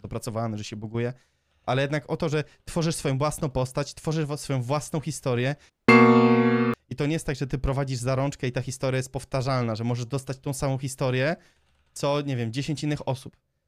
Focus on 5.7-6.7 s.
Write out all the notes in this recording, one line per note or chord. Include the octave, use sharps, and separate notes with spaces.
B2 A#3 C#6 C7 E7